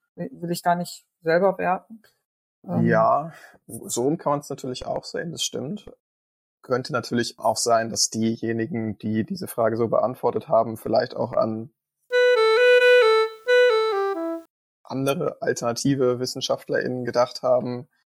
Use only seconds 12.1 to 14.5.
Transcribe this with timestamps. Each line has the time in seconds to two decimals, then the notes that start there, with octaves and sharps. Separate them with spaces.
12.12 B4
12.36 A4
12.57 B4
12.80 B4
13.03 A4
13.48 B4
13.70 A4
13.92 G4
14.15 E4